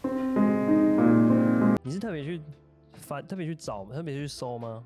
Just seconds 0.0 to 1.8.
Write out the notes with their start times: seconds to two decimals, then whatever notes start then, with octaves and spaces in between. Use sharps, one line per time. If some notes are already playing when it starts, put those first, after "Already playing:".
0.04 C4
0.36 G#3
0.68 D#4
0.98 A#2
1.30 C4
1.61 G#3